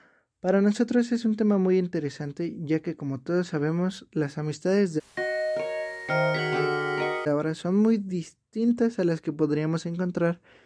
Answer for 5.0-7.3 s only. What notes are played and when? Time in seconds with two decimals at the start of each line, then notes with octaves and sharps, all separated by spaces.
5.17 F#4 D#5 A#6
5.56 A#4 C#5
6.09 D#3 A#4 C5 E5 F6 C#7
6.34 F#4 G#4 C#5 F#5 A#5 B6 F#7
6.52 D3 G4 A4
6.97 A#4 D#5 C#6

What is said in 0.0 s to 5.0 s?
Para nosotros es un tema muy interesante, ya que como todos sabemos, las amistades de